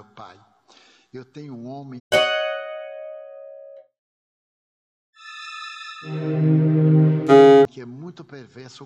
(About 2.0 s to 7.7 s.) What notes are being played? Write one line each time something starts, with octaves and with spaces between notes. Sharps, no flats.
C#5 D#5 F#5
D#6 E6 A6
C3 D#3
C#3